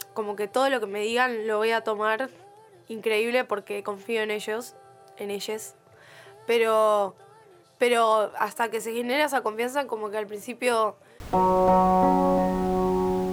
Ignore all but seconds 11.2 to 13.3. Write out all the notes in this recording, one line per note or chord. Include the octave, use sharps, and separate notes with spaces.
F#3
F#3
C#4
F#4